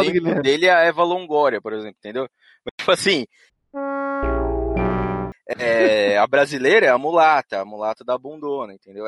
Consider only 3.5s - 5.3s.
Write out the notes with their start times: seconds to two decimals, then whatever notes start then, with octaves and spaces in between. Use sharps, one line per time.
3.75 C#4
4.23 A#1 E4 G4 G#4
4.76 B1 G2 F#3 D7